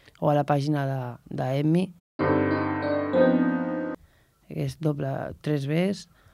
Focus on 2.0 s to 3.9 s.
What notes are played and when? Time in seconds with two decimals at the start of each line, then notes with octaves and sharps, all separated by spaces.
2.19 G2 D3 G3 C4 D#4
2.51 D#4
2.82 D4
3.13 F3 B3 C4 D#4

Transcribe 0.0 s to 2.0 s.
o a la pàgina de, de